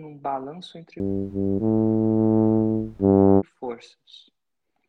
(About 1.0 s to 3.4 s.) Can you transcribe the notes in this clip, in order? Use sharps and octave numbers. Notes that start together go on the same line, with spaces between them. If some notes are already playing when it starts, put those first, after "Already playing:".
Already playing: G2
G2
A2
G2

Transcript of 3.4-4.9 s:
forças.